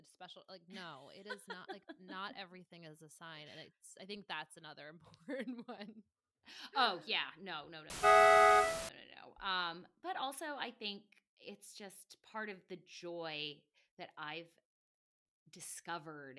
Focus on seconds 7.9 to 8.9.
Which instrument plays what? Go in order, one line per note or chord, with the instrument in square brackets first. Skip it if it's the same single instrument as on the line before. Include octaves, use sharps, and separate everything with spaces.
[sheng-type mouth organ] G#4 F#5 [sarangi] E5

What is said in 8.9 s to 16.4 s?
no, no. Um, but also I think it's just part of the joy that I've discovered